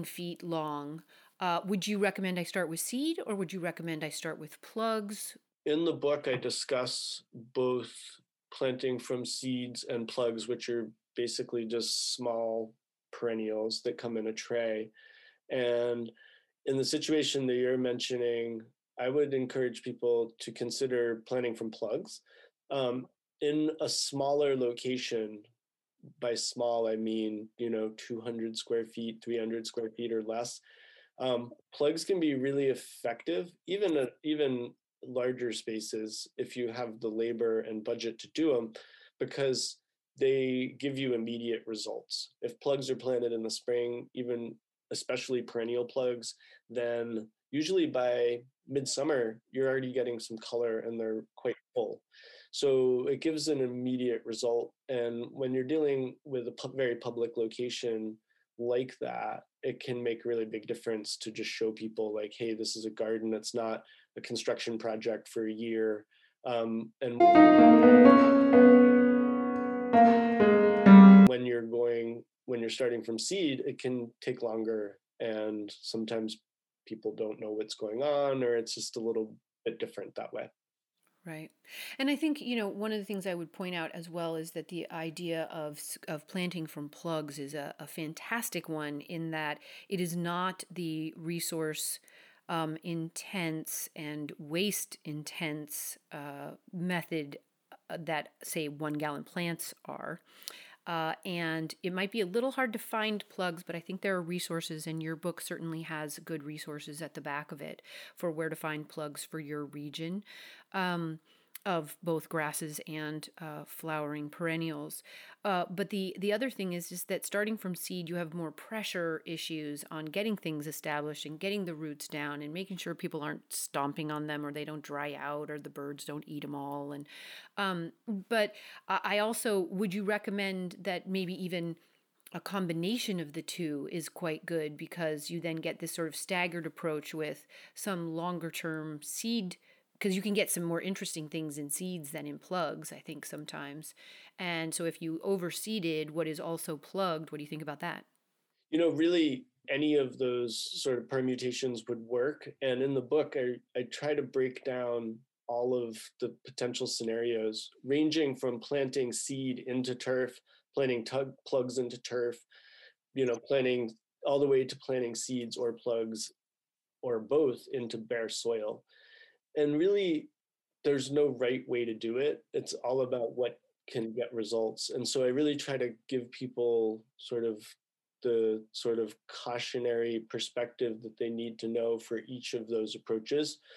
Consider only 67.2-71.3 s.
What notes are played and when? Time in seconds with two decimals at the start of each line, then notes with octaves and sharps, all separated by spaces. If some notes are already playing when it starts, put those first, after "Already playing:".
Already playing: F4
67.35 D#4
67.58 A#3
67.83 B3
68.05 C#4
68.53 B3
69.93 A#3
70.40 G#3
70.86 G3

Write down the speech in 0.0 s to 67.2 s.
feet long. Uh, would you recommend I start with seed or would you recommend I start with plugs? In the book, I discuss both planting from seeds and plugs, which are basically just small perennials that come in a tray and in the situation that you're mentioning, I would encourage people to consider planting from plugs. Um, in a smaller location, by small, I mean, you know, 200 square feet, 300 square feet or less, um, plugs can be really effective, even, even larger spaces, if you have the labor and budget to do them, because they give you immediate results. If plugs are planted in the spring, even especially perennial plugs, then usually by midsummer, you're already getting some color and they're quite full. So it gives an immediate result. And when you're dealing with a pu- very public location like that, it can make a really big difference to just show people like, hey, this is a garden that's not a construction project for a year. Um, and